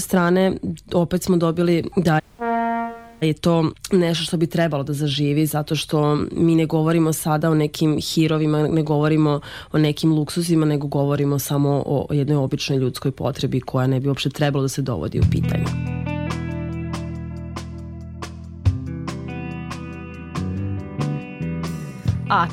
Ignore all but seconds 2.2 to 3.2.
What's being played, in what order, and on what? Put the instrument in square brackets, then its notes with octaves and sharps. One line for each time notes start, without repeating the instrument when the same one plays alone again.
[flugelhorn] A#3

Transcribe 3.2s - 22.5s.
je to nešto što bi trebalo da zaživi zato što mi ne govorimo govorimo sada o nekim hirovima, ne govorimo o nekim luksuzima, nego govorimo samo o jednoj običnoj ljudskoj potrebi koja ne bi uopšte trebalo da se dovodi u pitanje. a